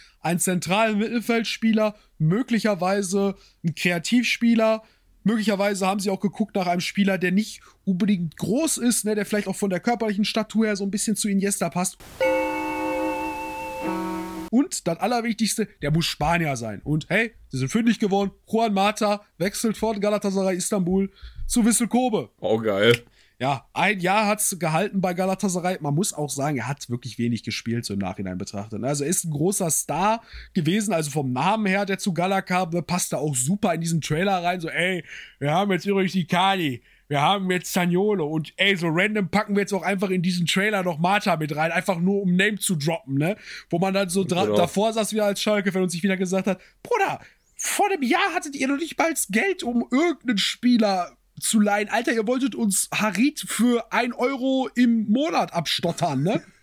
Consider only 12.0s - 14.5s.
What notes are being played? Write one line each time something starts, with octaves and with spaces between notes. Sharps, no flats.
D#4 F#4 C5 A5 C#7
F#3 E4